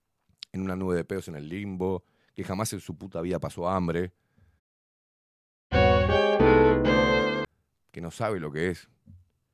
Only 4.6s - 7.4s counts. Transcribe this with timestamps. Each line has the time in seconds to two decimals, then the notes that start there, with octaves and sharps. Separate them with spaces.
5.72 D#1 A#1 G2 B3 C4 F#4 C#5
6.08 G#3 G4 C#5 G5
6.39 C2 G#3 A3 B3 D#4 E4 A4
6.85 D2 D3 C5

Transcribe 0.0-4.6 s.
en una nube de pedos en el limbo, que jamás en su puta vida pasó hambre,